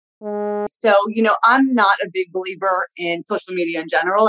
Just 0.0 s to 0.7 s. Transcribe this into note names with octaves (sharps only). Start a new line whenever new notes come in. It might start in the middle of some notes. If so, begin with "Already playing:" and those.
G#3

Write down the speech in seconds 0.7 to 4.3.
So, you know, I'm not a big believer in social media in general.